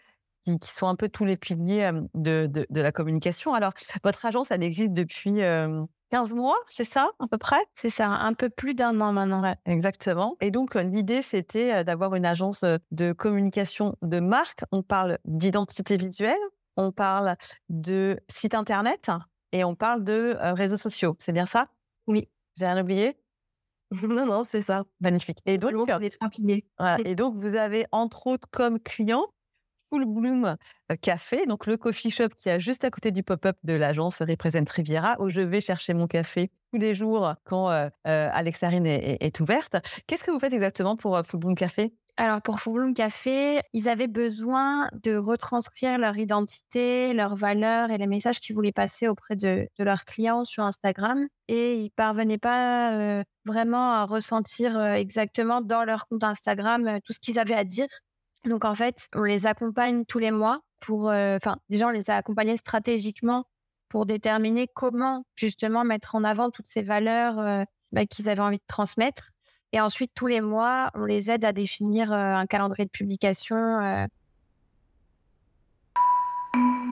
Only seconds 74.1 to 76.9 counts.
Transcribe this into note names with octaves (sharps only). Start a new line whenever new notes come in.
B5
B3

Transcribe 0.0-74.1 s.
qui, sont un peu tous les piliers de, de, de, la communication. Alors, votre agence, elle existe depuis 15 mois, c'est ça, à peu près? C'est ça, un peu plus d'un an maintenant. exactement. Et donc, euh, l'idée, c'était euh, d'avoir une agence euh, de communication de marque. On parle d'identité visuelle, on parle de site internet et on parle de réseaux sociaux. C'est bien ça? Oui. J'ai rien oublié? Non, non, c'est ça. Magnifique. Et donc, voilà. et donc, vous avez entre autres comme client Full Bloom euh, Café, donc le coffee shop qui est juste à côté du pop-up de l'agence Represent Riviera, où je vais chercher mon café tous les jours quand euh, euh, Alexarine est, ouverte. Qu'est-ce que vous faites exactement pour Full Bloom Café? Alors pour Full Bloom Café, ils avaient besoin de retranscrire leur identité, leurs valeurs et les messages qu'ils voulaient passer auprès de, leurs clients sur Instagram. Et ils parvenaient pas vraiment à ressentir exactement dans leur compte Instagram tout ce qu'ils avaient à dire. Donc en fait, on les accompagne tous les mois pour, euh, enfin, déjà on les a accompagnés stratégiquement pour déterminer comment justement mettre en avant toutes ces valeurs euh, bah, qu'ils avaient envie de transmettre. Et ensuite, tous les mois, on les aide à définir euh, un calendrier de publication